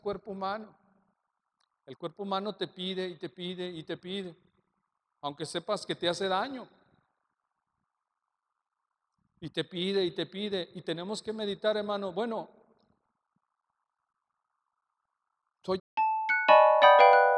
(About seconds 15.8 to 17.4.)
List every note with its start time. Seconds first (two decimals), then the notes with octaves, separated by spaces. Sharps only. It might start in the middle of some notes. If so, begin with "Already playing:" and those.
15.97 A5
16.29 F#6 C#7
16.48 D5 D#5 G#5 A5 B5 C#6
16.82 D5 F#5 G5 B5 D#6 G6
16.99 B4 F5 G5 B5
17.13 F#6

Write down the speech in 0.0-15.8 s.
cuerpo humano. El cuerpo humano te pide y te pide y te pide, aunque sepas que te hace daño. Y te pide y te pide. Y tenemos que meditar, hermano. Bueno, soy